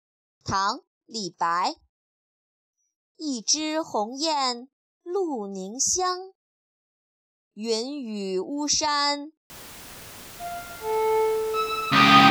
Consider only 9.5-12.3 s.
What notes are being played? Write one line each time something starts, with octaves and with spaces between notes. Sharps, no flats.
F5
A4
E6
C#2 G4 D#6